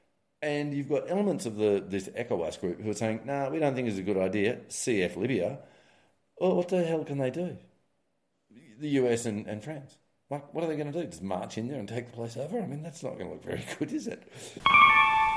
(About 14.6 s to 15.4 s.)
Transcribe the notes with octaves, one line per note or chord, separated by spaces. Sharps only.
C#6
D6
C#6
A5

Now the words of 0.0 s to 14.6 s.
and you've got elements of the this ECOWAS group who are saying, "No, nah, we don't think it's a good idea." CF Libya. Well, what the hell can they do? The US and, and France. Like, what are they going to do? Just march in there and take the place over? I mean, that's not going to look very good, is it?